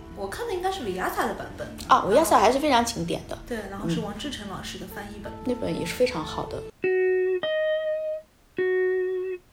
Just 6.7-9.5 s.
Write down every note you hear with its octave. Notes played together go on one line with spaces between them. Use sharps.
F#4
D#5
F#4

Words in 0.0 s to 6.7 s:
我看的应该是维亚萨的版本啊，维亚萨还是非常经典的。对，然后是王志成老师的翻译本，那本也是非常好的。